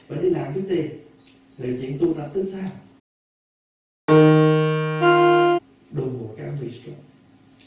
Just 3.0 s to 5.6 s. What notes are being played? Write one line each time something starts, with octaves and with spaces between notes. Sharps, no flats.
D#3
F4